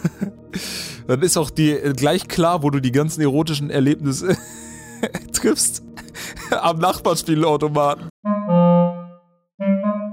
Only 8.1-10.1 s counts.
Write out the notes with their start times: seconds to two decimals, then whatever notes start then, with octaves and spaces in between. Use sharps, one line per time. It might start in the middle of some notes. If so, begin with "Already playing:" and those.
8.25 G#3
8.48 F3
9.60 G3
9.83 G#3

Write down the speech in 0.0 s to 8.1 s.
Dann ist auch die äh, gleich klar, wo du die ganzen erotischen Erlebnisse triffst. Am Nachbarspielautomaten.